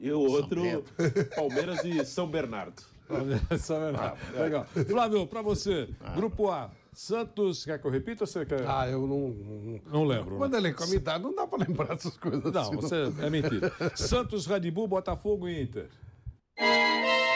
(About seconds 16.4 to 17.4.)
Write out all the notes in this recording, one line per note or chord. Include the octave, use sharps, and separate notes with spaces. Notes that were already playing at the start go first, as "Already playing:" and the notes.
A#3 D#4 G#4 G#5 B5 C7
C5 E5 A#5 C6